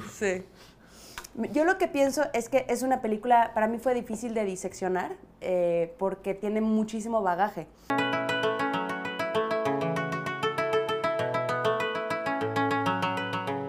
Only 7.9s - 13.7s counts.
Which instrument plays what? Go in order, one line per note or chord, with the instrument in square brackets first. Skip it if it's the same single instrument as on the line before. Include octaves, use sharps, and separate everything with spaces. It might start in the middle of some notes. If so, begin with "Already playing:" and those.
Already playing: [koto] B2 A3 C#4
B4
E4
B4
A3
C#4
F#3
F#4
B4
E4
A3
E4
C#3
E3
F#4
F#4
F#4
A4
E4
A4
A4
E4
B2
E4
B3
A3
B4
E4
E4
C#4
A2
C#4
C#4
F#3
F#3
B4
F#3
C#3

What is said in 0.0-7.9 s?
Uf. Sí. Yo lo que pienso es que es una película, para mí fue difícil de diseccionar eh, porque tiene muchísimo bagaje.